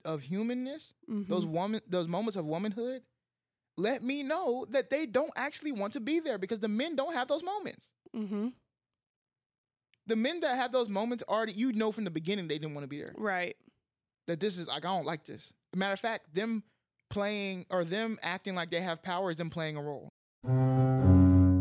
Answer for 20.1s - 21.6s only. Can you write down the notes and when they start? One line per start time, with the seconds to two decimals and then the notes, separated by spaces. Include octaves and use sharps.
20.47 C3
20.99 F#2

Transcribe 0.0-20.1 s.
of humanness, Mhm. those woman those moments of womanhood let me know that they don't actually want to be there because the men don't have those moments Mm-hmm. the men that have those moments already you know from the beginning they didn't want to be there Right. that this is like i don't like this matter of fact them playing or them acting like they have power is them playing a role